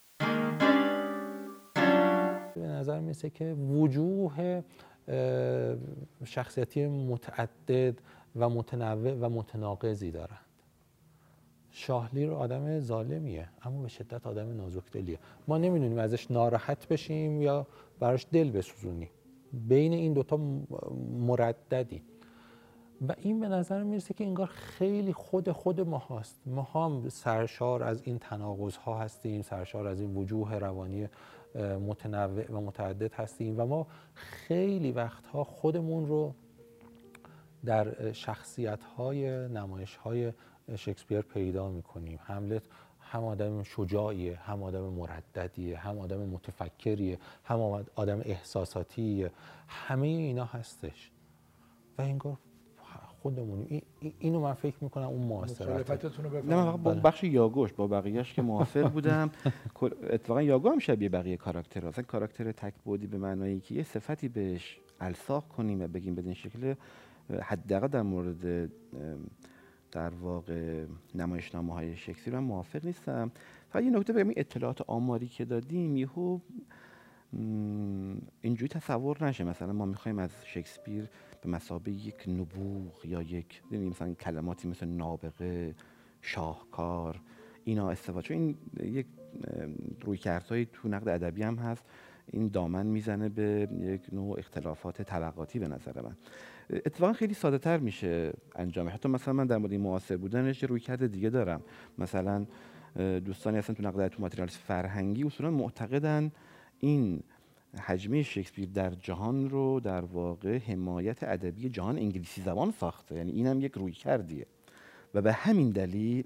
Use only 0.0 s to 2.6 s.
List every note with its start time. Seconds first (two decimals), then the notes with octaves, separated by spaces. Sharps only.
0.20 D#3 G#3 A#3
0.60 G#3 C#4 D4 G4 B4 D5
1.76 F#3 G3 C#4 D4 F4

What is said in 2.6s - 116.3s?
به نظر میسه که وجوه شخصیتی متعدد و متنوع و متناقضی دارند. شاهلیر آدم ظالمیه اما به شدت آدم نازکدلیه. ما نمی‌دونیم ازش ناراحت بشیم یا براش دل بسوزونیم. بین این دوتا مرددی. و این به نظر می‌رسه که انگار خیلی خود خود ما هست ما هم سرشار از این تناقض ها هستیم سرشار از این وجوه روانی متنوع و متعدد هستیم و ما خیلی وقتها خودمون رو در شخصیت های نمایش های شکسپیر پیدا می‌کنیم. هملت هم آدم شجاعیه هم آدم مرددیه هم آدم متفکریه هم آدم احساساتیه. همه اینا هستش. و انگار خودمون اینو من فکر می‌کنم اون موثرت نه من با بله. بخش یاگوش با بقیهش که موافق بودم. اتفاقا یاگو هم شبیه بقیه کاراکتر اصلا کاراکتر تک بودی به معنایی که یه صفتی بهش الساق کنیم و بگیم بدین شکل حداقل در مورد در واقع نمایشنامه های شکسپیر من موافق نیستم. فقط یه نکته بگم اطلاعات آماری که دادیم یهو اینجوری تصور نشه. مثلا ما می‌خوایم از شکسپیر به مسابه یک نبوغ یا یک مثلا کلماتی مثل نابغه شاهکار اینا استفاده چون این یک روی های تو نقد ادبی هم هست. این دامن می‌زنه به یک نوع اختلافات طبقاتی به نظر من. اتفاقا خیلی ساده تر میشه انجام حتی مثلا من در مورد معاصر بودنش روی کرده دیگه دارم. مثلا دوستانی هستن تو نقد تو ماتریال فرهنگی اصولا معتقدن این حجمه شکسپیر در جهان رو در واقع حمایت ادبی جهان انگلیسی زبان ساخته. یعنی اینم یک روی کردیه. و به همین دلیل